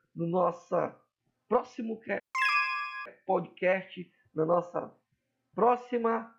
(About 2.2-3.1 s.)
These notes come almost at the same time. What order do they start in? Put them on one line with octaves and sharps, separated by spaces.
C6 E7 G#6 D#7 D6